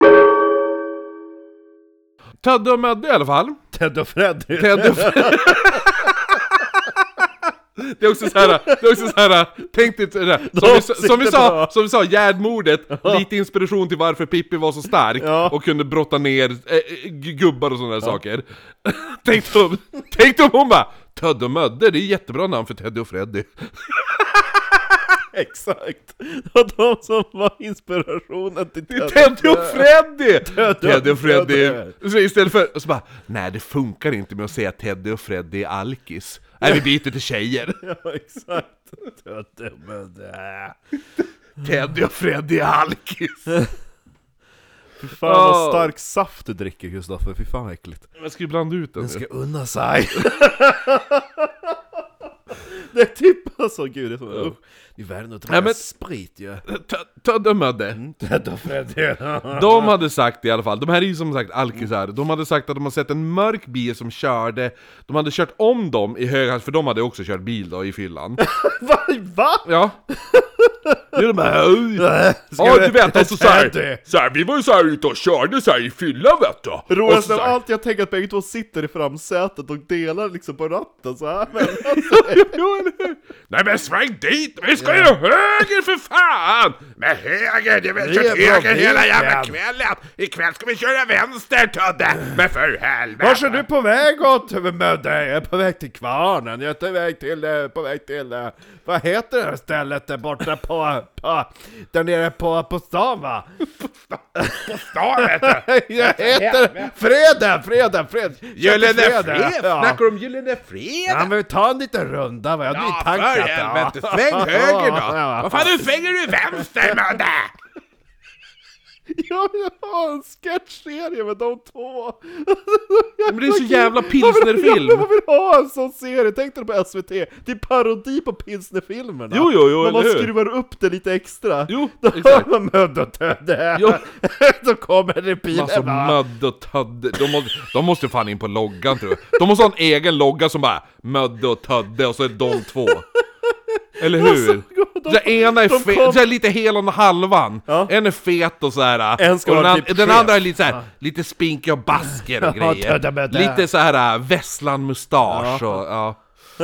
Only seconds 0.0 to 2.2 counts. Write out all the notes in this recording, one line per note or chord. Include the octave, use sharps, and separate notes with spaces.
E4 G#4 C#5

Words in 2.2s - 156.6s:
Tödde och Mödde i alla fall. Ted och Freddy. Ted och Det är också så här, det är också så här, tänk dig sådär, som, vi, som, vi sa, som vi sa, Gärdmordet, lite inspiration till varför Pippi var så stark Ja. och kunde brotta ner g- gubbar och sådana där saker. tänk, om, tänk om hon bara, Tödde och Mödde, det är jättebra namn för Teddy och Freddy. Exakt! Och de som var inspirationen till Det är Teddy och Freddy! Teddy och Freddy. Så istället för, så bara, nej det funkar inte med att säga Teddy och Freddy är alkis. Nej vi byter till tjejer. Ja, exakt. Tötte. Teddy och Freddy är alkis. Fy fan vad stark saft du dricker Kristoffer, fy fan vad äckligt. Jag ska ju blanda ut den. Den ska unna sig. det är typ alltså, gud det är så, usch. Det är värre att dricka men- sprit ju. Tö- Tödde Mödde. Ted och Freddy. De hade sagt i alla fall, de här är ju som sagt alkisar, de hade sagt att de har sett en mörk bil som körde, de hade kört om dem i hög hastighet, för de hade också kört bil då i fyllan. Va? Va? Ja. Jo, de. Ska Ja du vet, alltså såhär, såhär, vi var ju såhär ute och körde såhär i fyllan vet du. Roligast av såhär- allt, jag tänker att bägge två sitter i framsätet och delar liksom på ratten så här. Men, Jo, eller hur? Nej men sväng dit, vi ska ju höger för fan! Men höger, Det är kört höger hela jävla kvällen! Ikväll ska vi köra vänster Todde! Men för helvete! Vart är du på väg åt Mödde? Jag är på väg till Kvarnen, jag är på väg till, eh, på väg till, eh, vad heter det här stället där borta på på, där nere på, på stan va? Stan vet du! Jag heter Freden, Freden, Freden! Gyllene. Fred! Ja. Snackar du om Gyllene Fred? Ja men ta en liten runda va, jag har Ja, ja, för helvete! Sväng höger då! Vad fan, nu svänger du vänster Mödde! Jag vill ha en sketchserie med de två! Men det är så jävla Jag pilsnerfilm! vill ha en sån serie, tänk dig på SVT, det är parodi på pilsnerfilmerna! Jo, jo, jo, Men man skruvar upp det lite extra Jo, Då exakt. man Mödd och Tödde! Jo. Då kommer repilen Alltså va? Mödd och Tödde, de måste, de måste fan in på loggan tror jag. De måste ha en egen logga som bara Mödde och Tödde och så är det de två. Eller hur? Alltså, de- så ena är de fe- kom- så här lite hel och halvan, Ja. en är fet och så här. En ska och den, an- typ den andra är lite så här, lite spinkig och basker och Ja, grejer. Med det. Lite så här äh, Vesslan-mustasch och ja.